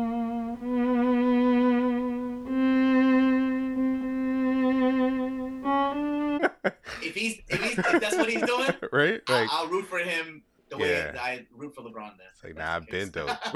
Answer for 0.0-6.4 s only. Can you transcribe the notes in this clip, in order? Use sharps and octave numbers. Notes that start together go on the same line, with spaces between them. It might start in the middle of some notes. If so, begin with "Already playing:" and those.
Already playing: A#3
B3
C4
C4
C4
C#4
D4